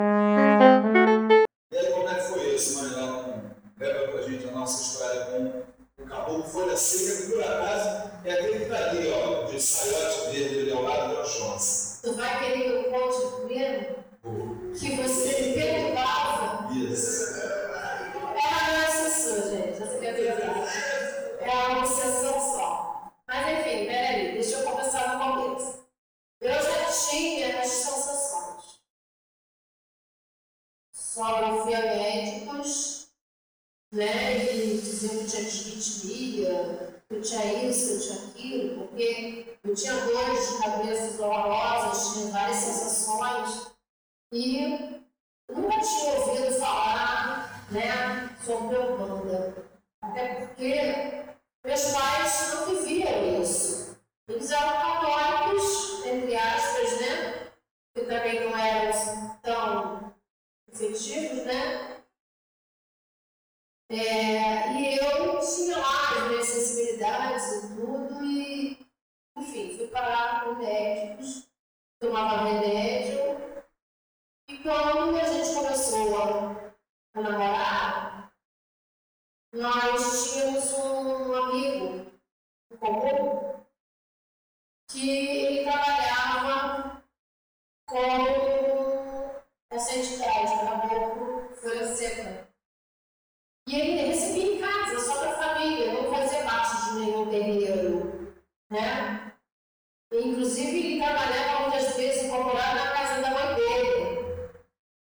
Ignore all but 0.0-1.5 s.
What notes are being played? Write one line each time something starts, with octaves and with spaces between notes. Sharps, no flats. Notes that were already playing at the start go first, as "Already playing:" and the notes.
Already playing: G#3
C#4
C4
A3
F#4
A4
A4